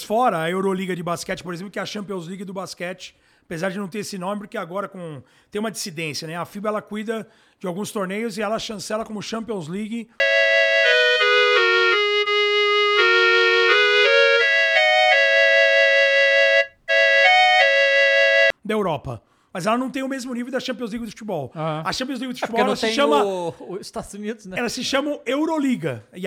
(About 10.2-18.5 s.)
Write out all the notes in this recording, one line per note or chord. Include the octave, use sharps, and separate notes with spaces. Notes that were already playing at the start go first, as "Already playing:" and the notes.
Already playing: C#5 E5
B4 D#5
G#4 B4
F#4 A#4
G#4
G#4
F#4 A#4
G#4 B4
A#4 C#5
C#5 E5
D#5 F#5
C#5 E5
C#5 E5
D#5 F#5
C#5 E5